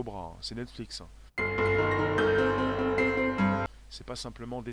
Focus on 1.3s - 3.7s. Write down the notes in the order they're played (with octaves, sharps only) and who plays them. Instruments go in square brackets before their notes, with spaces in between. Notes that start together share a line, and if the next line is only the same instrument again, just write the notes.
[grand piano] G1 C7
G1
C7
D#3
A#6
D#3
G1 G6
C4
C4
C4
C4 C7
C4
G2